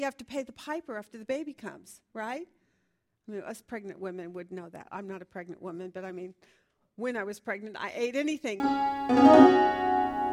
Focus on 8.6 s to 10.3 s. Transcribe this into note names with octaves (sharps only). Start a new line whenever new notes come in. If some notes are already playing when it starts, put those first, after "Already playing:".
Already playing: C#4
B3
C#4
D#4
C#4 F#4